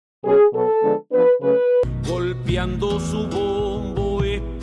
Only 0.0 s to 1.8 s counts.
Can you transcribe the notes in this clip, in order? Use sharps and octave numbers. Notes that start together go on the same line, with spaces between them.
B2 F#3 C#4 G#4
B2 F#3 B3 A4
D3 F3 G#3 B3 D4
F3 B3 D4 B4
C#3 F#3 A3 C#4 B4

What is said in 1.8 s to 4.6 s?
golpeando su bombo es